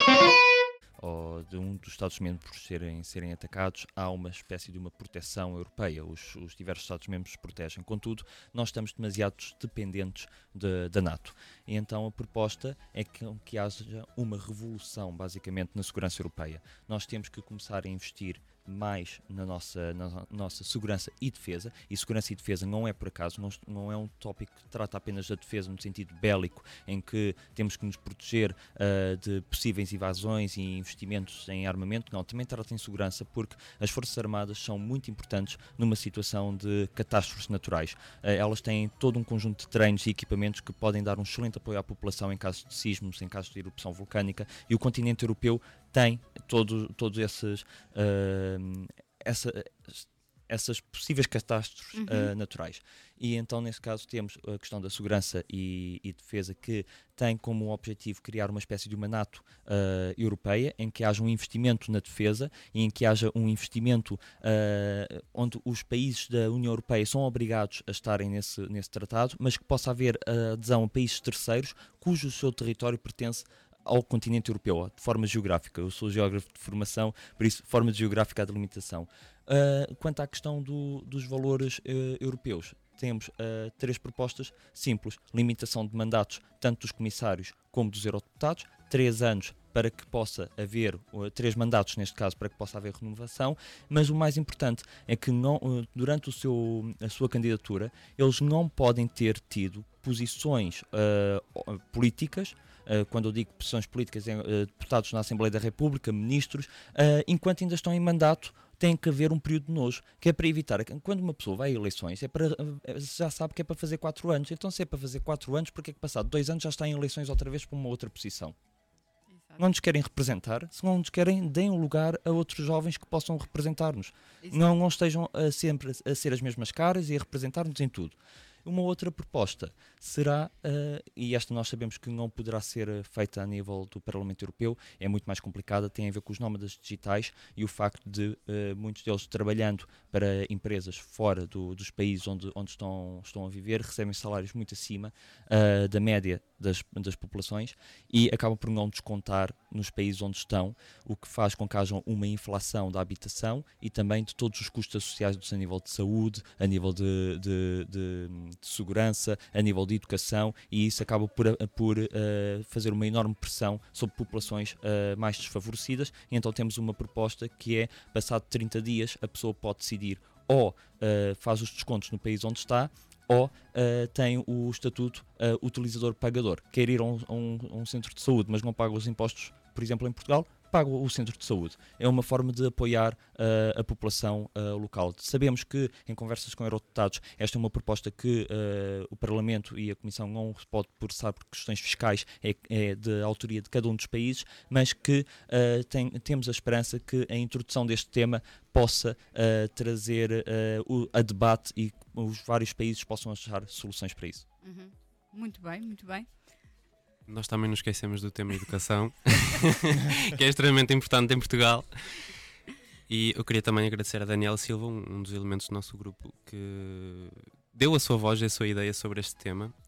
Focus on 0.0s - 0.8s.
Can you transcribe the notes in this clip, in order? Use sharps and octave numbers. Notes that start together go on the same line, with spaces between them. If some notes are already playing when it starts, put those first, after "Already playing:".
C#5
C4
C#5
F4
B4